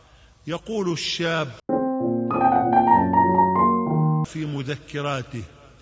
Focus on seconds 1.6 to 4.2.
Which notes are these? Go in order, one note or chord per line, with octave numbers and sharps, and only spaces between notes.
C4
A#2
C4 D#6
G5
F#5
A#2
G5
A#5
F#2 A5
A#5
F#3
A#5
A#3 C6
D#3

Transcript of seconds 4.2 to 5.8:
في مذكراته